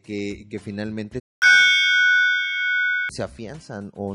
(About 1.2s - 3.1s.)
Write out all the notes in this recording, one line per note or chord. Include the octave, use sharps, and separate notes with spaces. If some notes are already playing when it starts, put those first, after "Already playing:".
F#6 G6 C#7